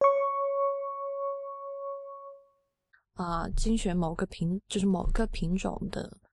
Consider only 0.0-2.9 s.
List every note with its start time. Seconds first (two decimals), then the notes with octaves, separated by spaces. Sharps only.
0.01 C#5 C#6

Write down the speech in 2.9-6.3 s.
啊，精选某个品，就是某个品种的